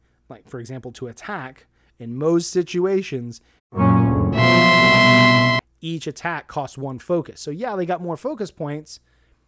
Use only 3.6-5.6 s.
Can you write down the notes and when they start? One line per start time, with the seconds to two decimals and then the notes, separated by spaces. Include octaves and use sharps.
3.75 F#2 A#2 C#4
4.06 F#1 D2
4.36 B2 F3 F#3 E5 C6
4.76 C2 B2